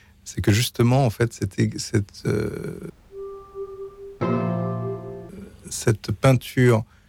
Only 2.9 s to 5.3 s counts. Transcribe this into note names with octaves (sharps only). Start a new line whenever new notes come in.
G4
A#2 F3 E4 G4 C5 C6